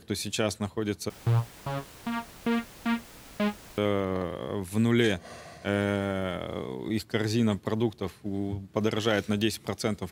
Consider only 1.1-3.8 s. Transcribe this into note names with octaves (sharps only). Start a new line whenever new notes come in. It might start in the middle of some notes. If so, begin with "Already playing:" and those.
A#2
C#3
A#3
A#3
A#3
G#3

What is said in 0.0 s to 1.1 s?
кто сейчас находится